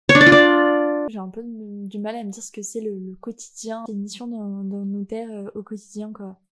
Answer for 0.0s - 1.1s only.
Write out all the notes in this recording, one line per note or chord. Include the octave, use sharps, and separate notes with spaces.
C#5
D4
D5
F4
D5